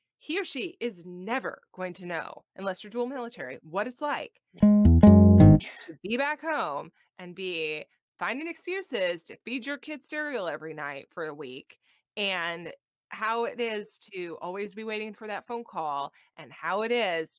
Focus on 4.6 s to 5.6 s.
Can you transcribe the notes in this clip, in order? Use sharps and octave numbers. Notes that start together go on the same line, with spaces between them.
G#3
E2
F#2 G#3
G1 G#2 D#3